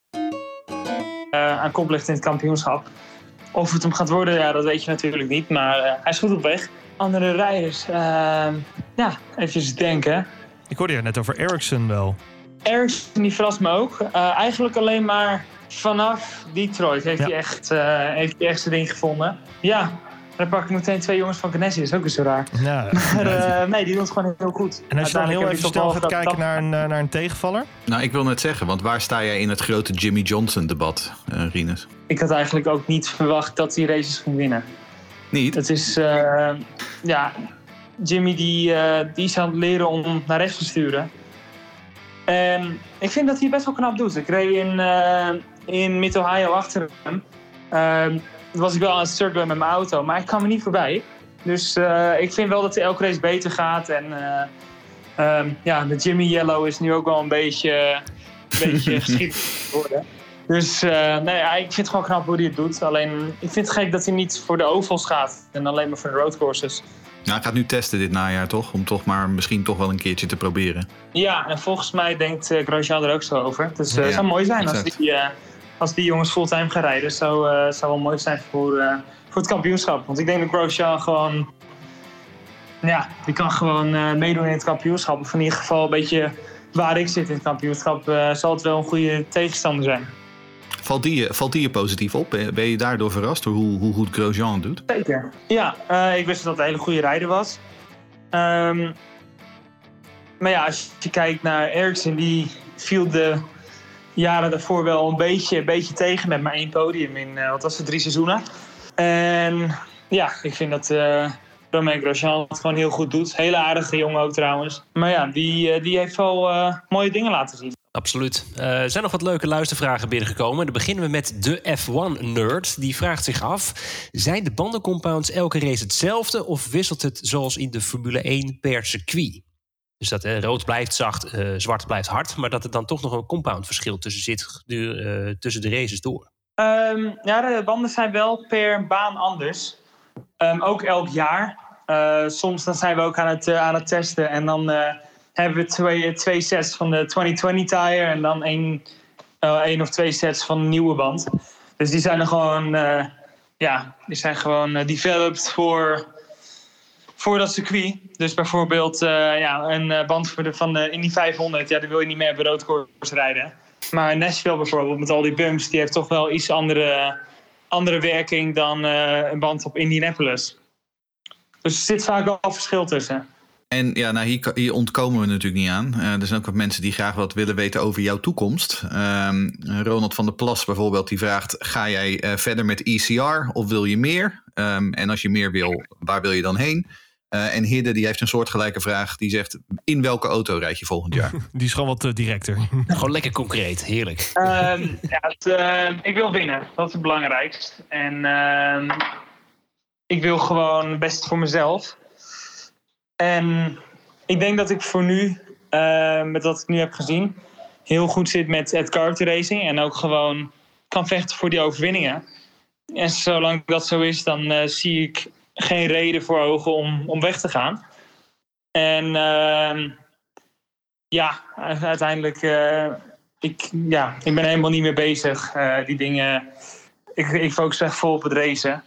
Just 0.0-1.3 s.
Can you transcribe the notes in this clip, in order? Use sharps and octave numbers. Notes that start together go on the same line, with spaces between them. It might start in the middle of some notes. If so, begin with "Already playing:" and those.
D#4 F4
C#5
F#2 D#4 C#5 G#5
A#3 B3 D4 E4 B4 C5
E4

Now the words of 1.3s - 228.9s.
aan kop ligt in het kampioenschap. Of het hem gaat worden, ja, dat weet je natuurlijk niet. Maar hij is goed op weg. Andere rijders, ehm, ja, even denken. Ik hoorde je net over Ericsson wel. Ericsson die verrast me ook. Eh, eigenlijk alleen maar vanaf Detroit heeft, Ja. hij echt, eh, heeft hij echt zijn ding gevonden. Ja, dan pak ik meteen twee jongens van Ganassi. Dat is ook eens zo raar. Ja, Maar eh, nee, die doen het gewoon heel goed. En als je dan heel even snel gaat kijken naar een, naar een tegenvaller. Nou, ik wil net zeggen, want waar sta jij in het grote Jimmy Johnson debat, eh Rinus? Ik had eigenlijk ook niet verwacht dat hij races ging winnen. Niet? Het is, eh, ja, Jimmy die, eh, die is aan het leren om naar rechts te sturen. En ik vind dat hij best wel knap doet. Ik reed in, eh, in Mid-Ohio achter hem. Ehm, toen was ik wel aan het cirkelen met mijn auto, maar ik kwam er niet voorbij. Dus eh, ik vind wel dat hij elke race beter gaat. En eh, ehm, ja, de Jimmy Yellow is nu ook wel een beetje, een beetje geschikt geworden. Dus nee, ik vind het gewoon knap hoe hij het doet. Alleen, ik vind het gek dat hij niet voor de ovals gaat. En alleen maar voor de roadcourses. Nou, hij gaat nu testen dit najaar toch? Om toch maar misschien toch wel een keertje te proberen. Ja, en volgens mij denkt uh, Grosjean er ook zo over. Dus eh, Ja, het zou mooi zijn als hij, eh, als die jongens fulltime gaan rijden, zou, zou wel mooi zijn voor, voor het kampioenschap. Want ik denk dat Grosjean gewoon, ja, die kan gewoon meedoen in het kampioenschap. Of in ieder geval een beetje waar ik zit in het kampioenschap, zal het wel een goede tegenstander zijn. Valt die, valt die je positief op? Ben je daardoor verrast door hoe, hoe goed Grosjean doet? Zeker. Ja, eh, ik wist dat het een hele goede rijder was. Ehm, maar ja, als je kijkt naar Ericsson, die viel de jaren daarvoor wel een beetje, een beetje tegen met maar één podium in, eh, wat was het, drie seizoenen. En ja, ik vind dat eh Romain Grosjean het gewoon heel goed doet. Hele aardige jongen ook trouwens. Maar ja, die, die heeft wel mooie dingen laten zien. Absoluut. Eh, er zijn nog wat leuke luistervragen binnengekomen. Dan beginnen we met de F1-nerd. Die vraagt zich af: zijn de bandencompounds elke race hetzelfde of wisselt het zoals in de Formule 1 per circuit? Dus dat eh, rood blijft zacht, eh, zwart blijft hard, maar dat er dan toch nog een compoundverschil tussen zit eh, tussen de races door. Ehm, ja, de banden zijn wel per baan anders. Ehm, ook elk jaar. Soms dan zijn we ook aan het, aan het testen. En dan hebben we twee, twee sets van de 2020 tire. En dan één, eh, één of twee sets van een nieuwe band. Dus die zijn er gewoon, eh, ja, die zijn gewoon eh, developed voor, voor dat circuit. Dus bijvoorbeeld ja, een band voor de, van de Indy 500. Ja, die wil je niet meer op roodkoers rijden. Maar Nashville bijvoorbeeld, met al die bumps, die heeft toch wel iets andere, andere werking dan een band op Indianapolis. Dus er zit vaak wel verschil tussen. En ja, nou, hier, hier ontkomen we natuurlijk niet aan. Eh, er zijn ook wat mensen die graag wat willen weten over jouw toekomst. Ehm, Ronald van der Plas bijvoorbeeld, die vraagt... ga jij eh, verder met ECR of wil je meer? Ehm, en als je meer wil, waar wil je dan heen? Eh, en Hidde, die heeft een soortgelijke vraag. Die zegt, in welke auto rijd je volgend jaar? Die is gewoon wat directer. Gewoon lekker concreet, heerlijk. Ehm, ja, het, ik wil winnen, dat is het belangrijkst. En ehm, ik wil gewoon het beste voor mezelf. En ik denk dat ik voor nu, eh, met wat ik nu heb gezien, heel goed zit met het character racing. En ook gewoon kan vechten voor die overwinningen. En zolang dat zo is, dan eh, zie ik geen reden voor ogen om, om weg te gaan. En ehm, ja, uiteindelijk, eh, ik, ja, ik ben helemaal niet meer bezig. die dingen, ik, ik focus echt vol op het racen.